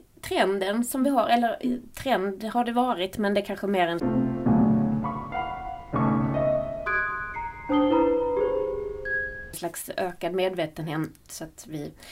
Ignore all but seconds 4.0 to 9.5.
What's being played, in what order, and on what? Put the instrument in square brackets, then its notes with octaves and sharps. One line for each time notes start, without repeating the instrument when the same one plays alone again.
[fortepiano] C3 A3 C4 F4
D2 A2 C#3 F#3 G#5
F5 B5 C#6
F5 F#5 B5
G#1 C#2 A3 C#4 C#6
D#5 E5
[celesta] C6 D#6 F#6 G#6 D7
A#5 C7 C#7
D4 C5 A5 D#6 C7 G7
E4 B4 C5 A#5 B5
G4 G#4 C5
G#6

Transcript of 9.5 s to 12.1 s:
slags ökad medvetenhet så att vi